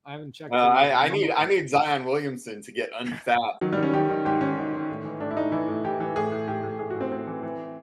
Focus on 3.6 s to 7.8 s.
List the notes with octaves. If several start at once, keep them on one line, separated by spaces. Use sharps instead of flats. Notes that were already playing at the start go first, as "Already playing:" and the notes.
D#3 F#3
G3
D#3
C#4
D#3 G4
D#3
G#2 G4
D#3 C#4
D#3
D#3
A2
E3
A2 D4
E4
A2 D#4
E3 E4
A2
E3 G4
E3
A2 G#4
A2
A2 G4
A2
A2 G#4
F#4
A2
C4
A2 C4
E3
E3